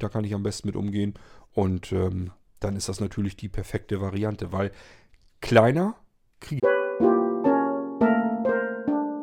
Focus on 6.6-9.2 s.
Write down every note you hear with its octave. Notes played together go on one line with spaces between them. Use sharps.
G4 B4 C#5
A#3 E4 F4 G4
C#4 A#4 C#5 A5
A3 A#3 A#4 E5 A5
A#4 C5
D4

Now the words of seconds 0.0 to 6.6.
da kann ich am besten mit umgehen. Und ähm, dann ist das natürlich die perfekte Variante, weil kleiner kriege